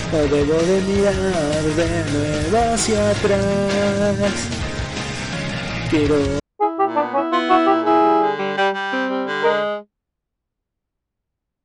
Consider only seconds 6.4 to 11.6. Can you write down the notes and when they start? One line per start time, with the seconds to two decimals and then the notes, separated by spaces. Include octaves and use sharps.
6.60 E4 G#4
6.79 A#2 G4
6.96 B3 D4
7.14 C#4 E4
7.31 B3 F4
7.49 E4 F#4
7.66 A#2 G4
7.84 E4 G#4
8.03 G3
8.20 D3
8.37 G3
8.56 G3
8.73 G3
8.90 C4
9.08 G3
9.27 D3
9.43 G#3 A#4